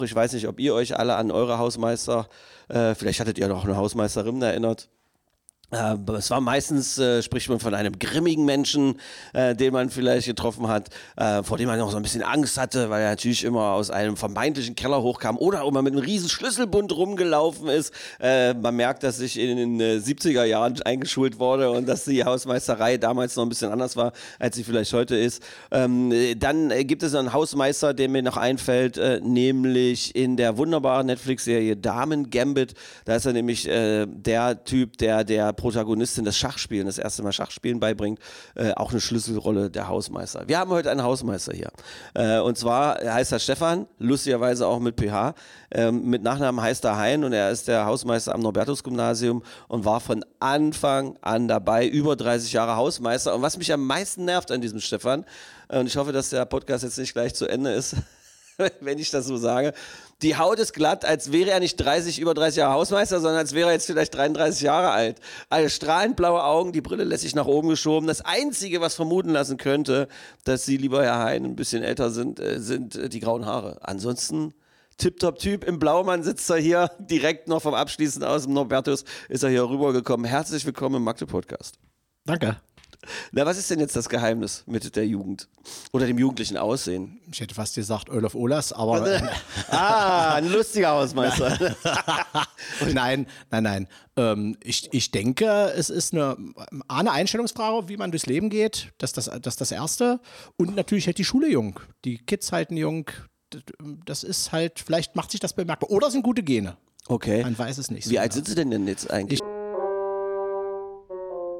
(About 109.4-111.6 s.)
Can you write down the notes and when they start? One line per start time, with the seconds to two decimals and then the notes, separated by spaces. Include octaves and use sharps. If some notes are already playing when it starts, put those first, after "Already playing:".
Already playing: G#3
109.75 F#3
109.80 G3
111.10 F#3
111.30 F3